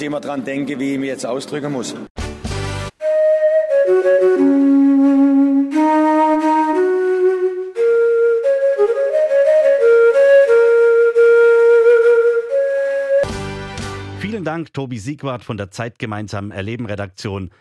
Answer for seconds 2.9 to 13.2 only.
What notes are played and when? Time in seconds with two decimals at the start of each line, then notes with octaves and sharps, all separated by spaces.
3.02 D#5
3.69 C#5
3.87 F#4
4.04 C#5
4.20 F#4
4.38 C#4
5.73 D#4
6.41 D#4
6.75 F#4
7.77 A#4
8.43 C#5
8.61 C#5
8.78 G#4
8.87 A#4
8.95 C#5
9.12 D#5
9.29 C#5
9.46 D#5
9.63 C#5
9.80 A#4
10.14 C#5
10.48 A#4
11.15 A#4
12.50 C#5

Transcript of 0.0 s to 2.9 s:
ich immer dran denken, wie ich mich jetzt ausdrücken muss.